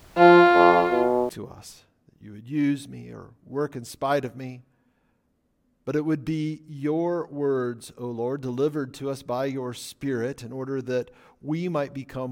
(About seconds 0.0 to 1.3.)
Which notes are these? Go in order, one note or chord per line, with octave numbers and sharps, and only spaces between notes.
F3 F4
F2
B2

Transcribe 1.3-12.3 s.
to us, that you would use me or work in spite of me, but it would be your words, O Lord, delivered to us by your Spirit in order that we might become